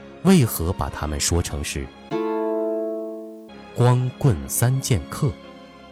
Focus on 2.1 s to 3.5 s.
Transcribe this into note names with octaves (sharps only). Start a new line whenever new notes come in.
A3 E4 F4